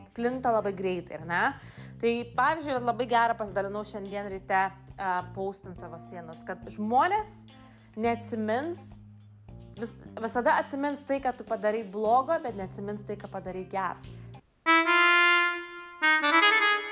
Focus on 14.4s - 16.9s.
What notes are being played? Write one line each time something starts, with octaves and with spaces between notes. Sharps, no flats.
E4
F4
D#4
D4
E4
G#4
A4
G#4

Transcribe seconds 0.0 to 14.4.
plinta labai greitai, ar ne? Tai pavyzdžiui, labai gerą pasidalinau šiandien ryte uh, paustant savo sienos, kad žmonės neatsimins, vis, visada atsimins tai, kad tu padarai blogo, bet neatsimins tai, ką padarai gerą.